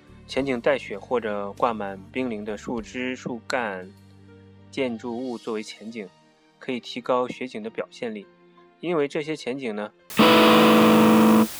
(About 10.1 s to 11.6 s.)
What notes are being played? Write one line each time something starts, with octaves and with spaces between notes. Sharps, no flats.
A3 D#4 E4 B4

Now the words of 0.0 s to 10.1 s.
前景带雪或者挂满冰凌的树枝、树干、建筑物作为前景，可以提高雪景的表现力。因为这些前景呢，